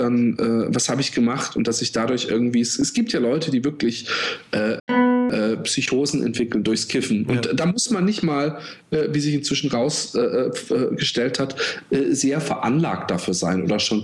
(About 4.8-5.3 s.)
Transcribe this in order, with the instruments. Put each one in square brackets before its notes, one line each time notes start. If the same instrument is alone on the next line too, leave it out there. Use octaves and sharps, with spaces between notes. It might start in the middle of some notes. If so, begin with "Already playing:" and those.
[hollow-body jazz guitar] B3